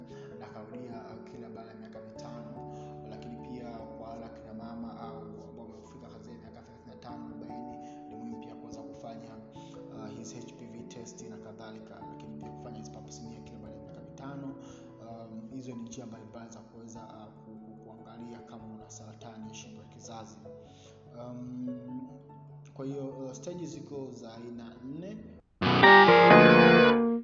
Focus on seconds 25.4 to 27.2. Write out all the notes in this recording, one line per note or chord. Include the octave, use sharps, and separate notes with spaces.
F#2 B2
G3 G4 D5 G#5 A#5
F3 G#4 A#4
D2 A#3 B4 D#5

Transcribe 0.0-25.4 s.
na akarudia uh, kila baada ya miaka mitano. Lakini pia kwa wale akina mama au ambao wamefika kazia miaka 35 40 ni muhimu pia kuweza kufanya uh, his hpv test na kadhalika. Lakini pia kufanya hizi pap kila baada ya miaka mitano. Um, hizo ni njia mbalimbali za kuweza uh, saratani ya shingo ya kizazi. Um, kwa hiyo uh, stage ziko za aina nne